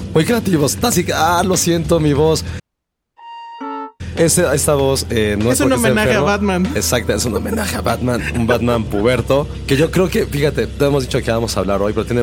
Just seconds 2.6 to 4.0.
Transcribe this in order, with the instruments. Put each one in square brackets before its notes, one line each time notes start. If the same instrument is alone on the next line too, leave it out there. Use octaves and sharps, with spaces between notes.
[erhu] A#5
[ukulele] C#4 [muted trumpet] A4